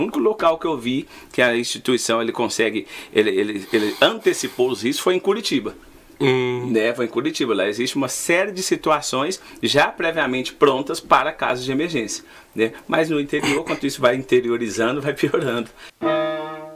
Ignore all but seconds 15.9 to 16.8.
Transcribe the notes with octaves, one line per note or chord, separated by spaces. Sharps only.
D#3 E4 D#5